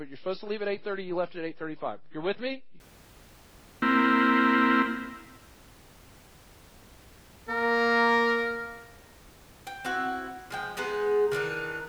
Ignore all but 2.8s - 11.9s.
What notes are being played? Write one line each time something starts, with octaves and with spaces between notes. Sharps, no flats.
A#3 C4 E4
A#3 A#4
G5
C4 E4 F#4
F3 G#3 G5
G#3 B3 D#4 G#4
D#3 E3 D4 D#4